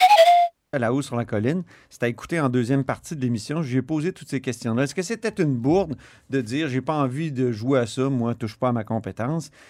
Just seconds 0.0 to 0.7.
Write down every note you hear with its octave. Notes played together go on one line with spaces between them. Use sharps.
F#5
G#5
E5
F5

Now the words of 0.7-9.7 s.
à la haut sur la colline. C'était à écouter en deuxième partie de l'émission. Je lui ai posé toutes ces questions-là. Est-ce que c'était une bourde de dire j'ai pas envie de jouer à ça, moi, touche pas à ma compétence?